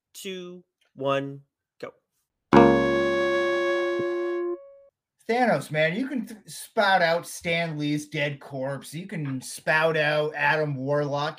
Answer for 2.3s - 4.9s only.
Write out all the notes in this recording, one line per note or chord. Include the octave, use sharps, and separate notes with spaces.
C#2 A#3 F4 C#5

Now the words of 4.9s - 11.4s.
Thanos, man, you can th- spout out Stan Lee's dead corpse. You can spout out Adam Warlock.